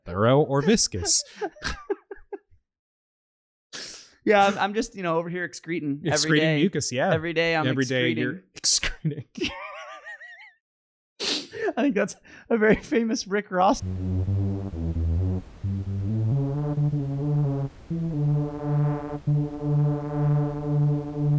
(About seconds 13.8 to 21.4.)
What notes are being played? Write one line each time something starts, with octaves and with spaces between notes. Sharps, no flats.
F#2
G2
E2
E2
F#2
G2
G2
A2
C#3
D3
D3
D3
C#3
D3
C#3
E3
D3
D3